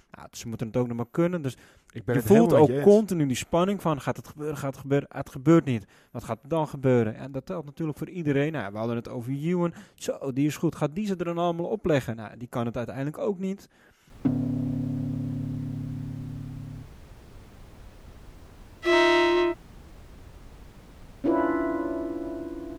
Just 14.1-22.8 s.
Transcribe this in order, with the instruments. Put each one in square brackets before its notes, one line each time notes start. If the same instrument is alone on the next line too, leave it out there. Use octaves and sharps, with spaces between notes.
[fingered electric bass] A2 D3 B3 C#4
[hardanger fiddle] D#4 E5 [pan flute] F4
[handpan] C#4 D4 E4 F4 B4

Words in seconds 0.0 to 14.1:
Nou, ze moeten het ook nog maar kunnen. Dus ik ben je voelt ook continu die spanning van: gaat het gebeuren, gaat het gebeuren? Het gebeurt niet. Wat gaat er dan gebeuren? En dat telt natuurlijk voor iedereen. Nou, we hadden het over Ewan. Zo, die is goed. Gaat die ze er dan allemaal opleggen? Nou, die kan het uiteindelijk ook niet.